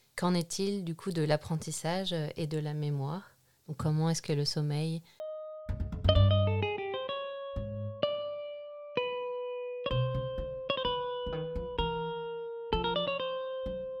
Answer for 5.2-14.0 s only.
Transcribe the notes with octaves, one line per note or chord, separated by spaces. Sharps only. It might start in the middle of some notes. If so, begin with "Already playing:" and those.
Already playing: D#5
F#2
F2
F2
F#2
D#5
G2 D5
D#5
A4
G#4
G4
C5
C#5
G#2
D5
B4
C#5
B2 C5
C#3
D3
C#5
C5
D3 B4
D3
D#3
F3
E3 A#4
F3 A4
A#4
D5
C#5
C5
F#3